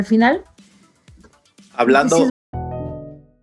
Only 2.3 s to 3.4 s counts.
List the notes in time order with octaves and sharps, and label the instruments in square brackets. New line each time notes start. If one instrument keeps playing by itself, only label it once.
[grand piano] E1 F#5
D#5
D3
D#5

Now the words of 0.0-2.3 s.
al final, Hablando, sí es